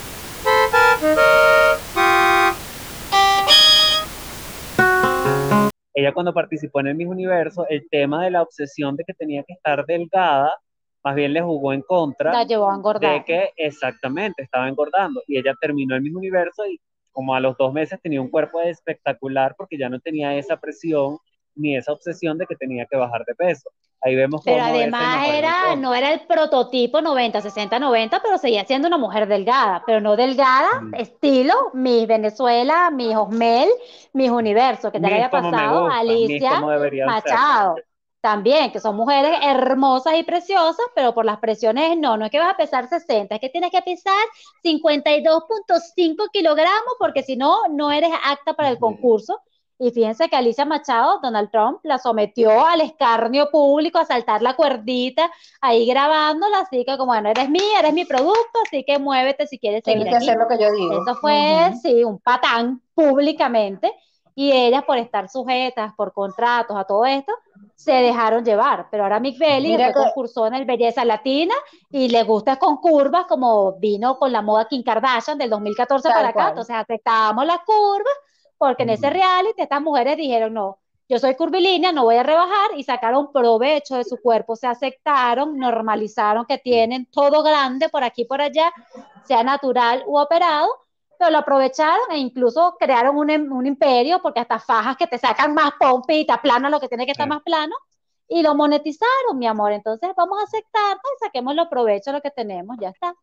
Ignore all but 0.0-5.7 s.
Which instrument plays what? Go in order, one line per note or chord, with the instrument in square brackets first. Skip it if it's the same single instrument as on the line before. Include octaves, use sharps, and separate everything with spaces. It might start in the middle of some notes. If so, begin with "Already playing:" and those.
[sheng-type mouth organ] A4 C5 B5
A#4 B4 G#5 A5
D#4
A#4 C#5 D#5
F4 G4 C#6 D#6
[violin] G4
D#5 G#6
[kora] F#4
C4
C#3
G#3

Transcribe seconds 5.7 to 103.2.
ella cuando participó en el Miss Universo, el tema de la obsesión de que tenía que estar delgada, más bien le jugó en contra la llevó a engordar. de que exactamente estaba engordando y ella terminó el mismo universo y como a los dos meses tenía un cuerpo espectacular porque ya no tenía esa presión ni esa obsesión de que tenía que bajar de peso. Ahí vemos Pero además era, no era el prototipo 90, 60, 90, pero seguía siendo una mujer delgada, pero no delgada, mm. estilo mi Venezuela, mi Osmel, mis Universo, que te había pasado gusta, Alicia Machado. Ser también, que son mujeres hermosas y preciosas, pero por las presiones no, no es que vas a pesar 60, es que tienes que pesar 52.5 kilogramos porque si no, no eres apta para el concurso. Y fíjense que Alicia Machado, Donald Trump, la sometió al escarnio público, a saltar la cuerdita, ahí grabándola, así que como, bueno, eres mía, eres mi producto, así que muévete si quieres seguir Tienes que hacer lo que yo digo. Eso fue, uh -huh. sí, un patán públicamente y ellas por estar sujetas por contratos a todo esto, se dejaron llevar, pero ahora Mick Belly que... concursó en el Belleza Latina y le gusta con curvas como vino con la moda Kim Kardashian del 2014 Tal para acá, cual. entonces aceptábamos las curvas porque en ese reality estas mujeres dijeron no, yo soy curvilínea, no voy a rebajar y sacaron provecho de su cuerpo, se aceptaron, normalizaron que tienen todo grande por aquí por allá, sea natural u operado, pero lo aprovecharon e incluso crearon un, un, imperio, porque hasta fajas que te sacan más pompita, plano, lo que tiene que estar sí. más plano, y lo monetizaron, mi amor. Entonces vamos a aceptarlo y saquemos los provechos lo que tenemos, ya está.